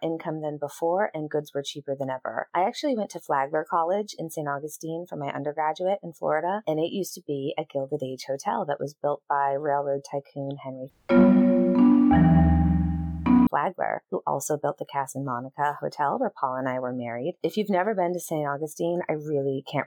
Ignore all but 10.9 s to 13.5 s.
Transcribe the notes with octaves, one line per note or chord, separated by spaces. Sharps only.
F#3 G3 B3 F4 C#5
B3 D4
D#2 E3 F#3
F#3 B3 C#4 D#4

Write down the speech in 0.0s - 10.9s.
income than before and goods were cheaper than ever. I actually went to Flagler College in St. Augustine for my undergraduate in Florida, and it used to be a Gilded Age hotel that was built by railroad tycoon Henry